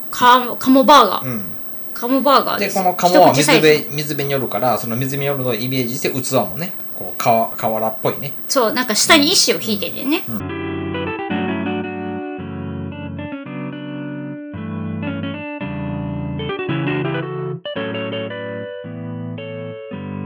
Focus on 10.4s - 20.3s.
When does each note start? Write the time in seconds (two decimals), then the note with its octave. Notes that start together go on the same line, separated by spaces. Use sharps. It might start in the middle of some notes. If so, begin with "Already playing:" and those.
Already playing: F#2 D3 F#3 C#4
10.49 E4 G4
10.94 B4
11.07 A4
11.19 G4
11.30 G2 F#3 A3 C#4 D4 F#4
11.48 C#4 E4
11.66 D4 F#4
11.84 D4 F#4
12.38 F#2 C#3 E3 A3 C#4
12.92 D4
13.19 D4
13.32 C#4
13.46 C#3 F#3 B3 D4
13.73 D4
14.54 G2 E3 A3
15.02 D4
15.07 C#4
15.23 C#4
15.34 D4
15.61 E2 C#3 G3 D4
16.39 A4
16.49 G4
16.59 F#4
16.68 C#3 E3 C#4 E4
16.87 D4 F#4
17.04 E4 G4
17.14 B4
17.22 F#4 A4
17.65 D5
17.76 A2 F#3 C#4 A4 C#5
17.94 A4 C#5
18.12 A4 C#5
18.30 B4 D5
18.84 A2 E3 B3
19.38 A4 C#5
19.91 G2 D3 G3 B3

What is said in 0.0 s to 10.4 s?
か鴨バーガー、うん。鴨バーガーですでこの鴨は水辺水辺によるからその水辺によるのをイメージして器もねこうか瓦っぽいね。そうなんか下に石を引いててね、うん。